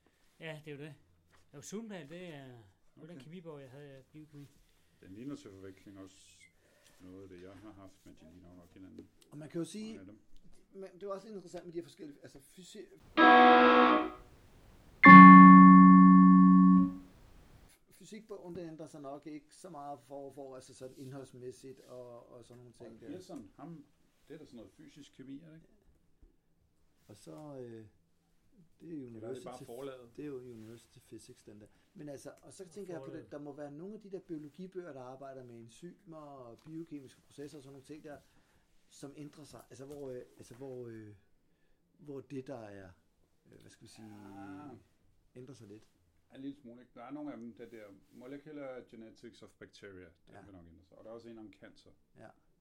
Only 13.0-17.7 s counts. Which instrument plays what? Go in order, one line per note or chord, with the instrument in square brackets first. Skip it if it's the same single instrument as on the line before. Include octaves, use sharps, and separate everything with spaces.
[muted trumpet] B3 [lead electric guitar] D#4 F#4 [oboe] E4
[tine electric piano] G#1 F#3 C#4 C#6 A6 C7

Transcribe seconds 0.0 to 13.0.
Ja, det er jo det. Jo, Sundal, det er, det var den kemibog, jeg havde af biokemi. Den ligner til forveksling også noget af det, jeg har haft, men de ligner jo nok hinanden. Og man kan jo sige, men det er også interessant med de her forskellige... Altså, fysi,